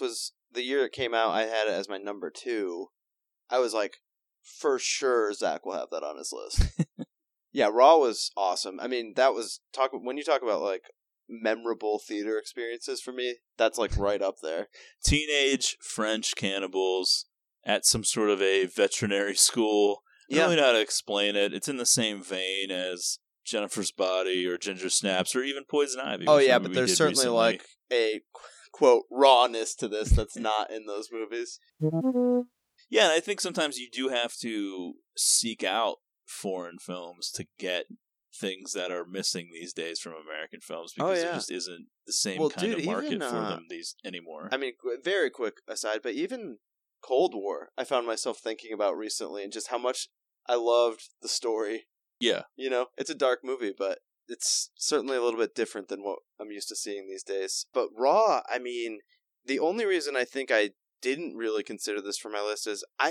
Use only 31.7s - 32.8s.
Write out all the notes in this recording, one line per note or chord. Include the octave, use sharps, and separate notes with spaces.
D#3
E3
C4
B3